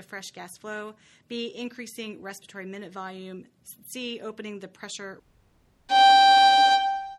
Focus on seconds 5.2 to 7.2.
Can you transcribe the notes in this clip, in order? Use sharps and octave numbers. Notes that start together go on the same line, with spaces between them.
G5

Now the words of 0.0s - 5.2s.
fresh gas flow. B. Increasing respiratory minute volume. C. Opening the pressure